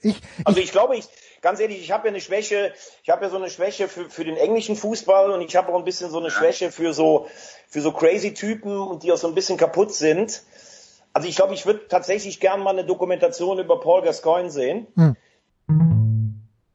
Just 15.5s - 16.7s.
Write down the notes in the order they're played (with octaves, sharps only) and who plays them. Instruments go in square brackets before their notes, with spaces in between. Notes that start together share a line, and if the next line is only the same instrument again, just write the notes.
[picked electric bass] D#3
E3
A2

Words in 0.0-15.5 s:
Ich, Also ich ich glaube, ich ganz ehrlich, ich habe ja eine Schwäche, ich habe ja so eine Schwäche für, für den englischen Fußball und ich habe auch ein bisschen so eine Schwäche für so für so crazy Typen und die auch so ein bisschen kaputt sind. Also ich glaube, ich würde tatsächlich gern mal eine Dokumentation über Paul Gascoigne sehen, Hm.